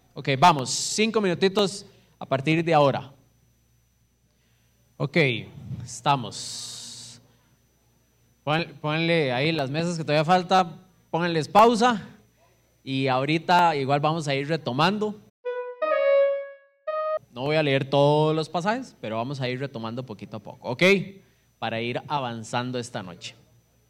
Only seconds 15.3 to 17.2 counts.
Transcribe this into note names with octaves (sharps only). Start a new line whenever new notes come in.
B4
D#5
C#5
D#5